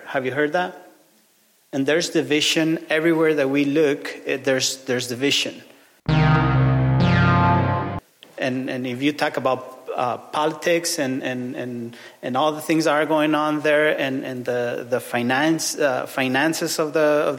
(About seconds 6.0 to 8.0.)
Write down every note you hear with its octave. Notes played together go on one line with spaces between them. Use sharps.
C2 D#3
C3
G2 F3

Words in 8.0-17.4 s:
and and if you talk about uh, politics and, and, and, and all the things that are going on there and, and the, the finance, uh, finances of the, of